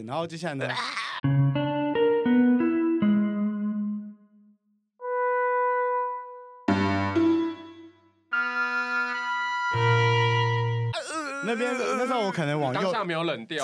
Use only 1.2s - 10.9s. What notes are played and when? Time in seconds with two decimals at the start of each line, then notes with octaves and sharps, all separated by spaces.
1.24 C#3
1.55 D4
1.95 A#4
2.26 B3
2.60 E4
3.02 G#3
5.02 B4
6.68 G2
7.15 E4
8.33 B3 F6
9.15 B5
9.73 A#2 A#4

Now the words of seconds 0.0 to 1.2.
然后接下来呢，